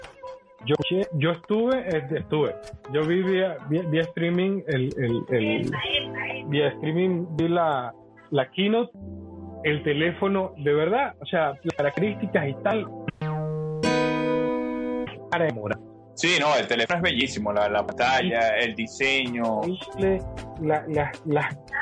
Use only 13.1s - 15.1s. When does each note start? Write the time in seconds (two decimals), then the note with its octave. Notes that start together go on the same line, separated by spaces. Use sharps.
13.21 D#3
13.83 B3 D#4 B4